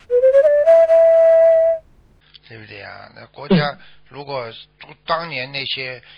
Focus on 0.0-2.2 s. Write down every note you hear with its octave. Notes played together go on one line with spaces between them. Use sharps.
B4
C5
C#5
D#5
D5
E5
E5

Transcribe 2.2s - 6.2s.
对不对啊？那国家如果当年那些